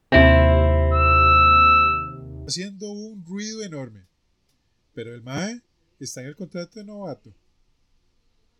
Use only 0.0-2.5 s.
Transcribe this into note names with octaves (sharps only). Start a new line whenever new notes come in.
D#2 C3 C4 E4
E6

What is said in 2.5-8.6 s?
haciendo un ruido enorme. Pero el MAE está en el contrato de novato.